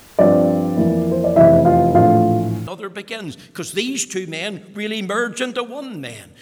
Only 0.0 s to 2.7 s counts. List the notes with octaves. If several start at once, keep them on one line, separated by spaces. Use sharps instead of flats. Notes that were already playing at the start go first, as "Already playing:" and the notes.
G2 F3 C4 F4 D5
F2 E3 A#3 E4
C5
D5
F1 E2 E3 E4 E5
F4 F5
A#1 A2 E3 A3 F4 F5